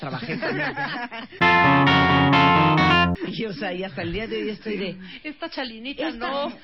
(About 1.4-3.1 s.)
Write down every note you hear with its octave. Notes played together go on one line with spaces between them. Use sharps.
F2 F4 A4
C#3
F2 F#4 A#4
C#3
F2 F4 A4
D#3
F2 F#4
F4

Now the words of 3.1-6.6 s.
Y, o sea, y hasta el día de hoy estoy de... Esta chalinita, Esta- no.